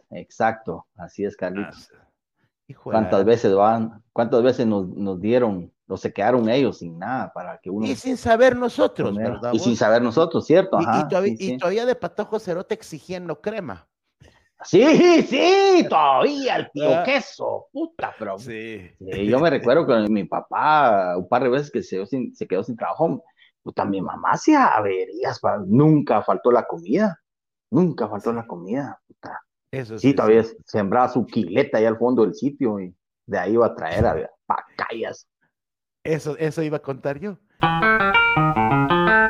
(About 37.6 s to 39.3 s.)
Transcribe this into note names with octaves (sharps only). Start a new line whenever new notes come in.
E3
A3
G3
A#4
D#3
A2
C#3
F3
A3